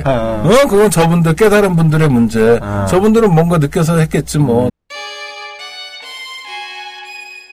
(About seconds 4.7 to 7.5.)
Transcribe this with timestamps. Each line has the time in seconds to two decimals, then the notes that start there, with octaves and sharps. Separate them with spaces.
4.90 G#4 D5
5.59 F#5
6.03 C6
6.47 F#4 G#5
7.05 D#7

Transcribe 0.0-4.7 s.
아. 어, 그건 저분들 깨달은 분들의 문제. 아. 저분들은 뭔가 느껴서 했겠지 뭐.